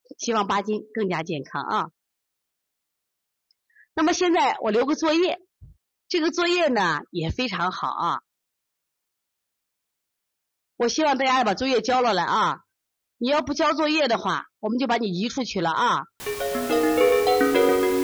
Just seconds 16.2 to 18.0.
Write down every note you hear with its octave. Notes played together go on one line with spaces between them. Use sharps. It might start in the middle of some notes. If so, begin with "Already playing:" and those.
G#4
C#5 F5
B3
D#4 A#4 F5
D#4
G#4 B4
G#4
B4 F#5
C#4
F#4 A#4 C#5
C#4
F#4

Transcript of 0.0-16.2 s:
希望八斤更加健康啊。那么现在我留个作业。这个作业呢也非常好啊，我希望大家把作业交了来啊。你要不交作业的话，我们就把你移出去了啊。